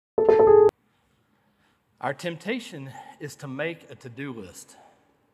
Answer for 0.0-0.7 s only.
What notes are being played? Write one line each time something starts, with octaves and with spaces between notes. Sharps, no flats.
A4
A4
A4
G#4